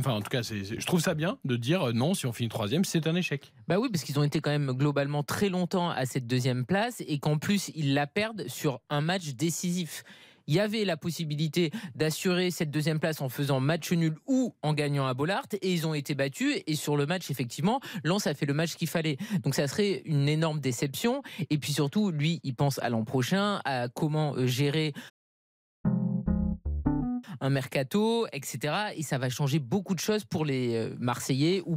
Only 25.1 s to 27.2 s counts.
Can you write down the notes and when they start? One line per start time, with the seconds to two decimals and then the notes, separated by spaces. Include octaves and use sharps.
25.85 C3 F3 F#3 G#3
26.26 E1 D2 F3 G#3
26.65 D2
26.85 D1 D3 C4 D4
27.02 B3